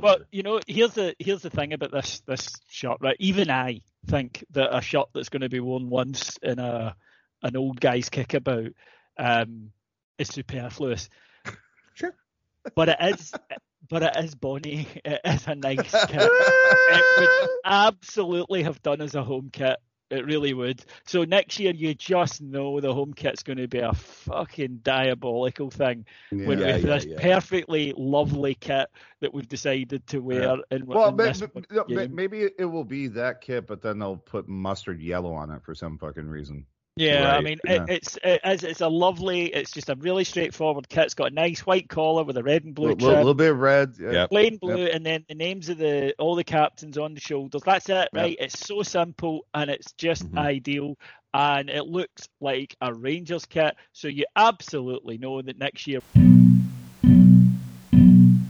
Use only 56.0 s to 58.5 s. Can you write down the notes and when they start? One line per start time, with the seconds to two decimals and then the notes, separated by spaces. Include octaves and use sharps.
56.15 B2 F#3 B3
57.04 B2 F#3 B3
57.93 B2 F#3 B3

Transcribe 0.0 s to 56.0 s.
But you know, here's the here's the thing about this this shirt, right? Even I think that a shirt that's going to be worn once in a an old guy's kickabout um, is superfluous. But it is, but it is Bonnie. It is a nice kit. it would absolutely have done as a home kit. It really would. So next year, you just know the home kit's going to be a fucking diabolical thing. Yeah. Yeah, with yeah, this yeah. perfectly lovely kit that we've decided to wear in, Well, in may- this may- one no, may- game. maybe it will be that kit, but then they'll put mustard yellow on it for some fucking reason. Yeah, I mean, yeah. it, it's it is, it's a lovely. It's just a really straightforward kit. It's got a nice white collar with a red and A blue little, little bit of red. Yeah. Yep. plain blue, and then the names of the all the captains on the shoulders. That's it, Yeah. right? It's so simple and it's just Mhm. ideal, and it looks like a Rangers kit. So you absolutely know that next year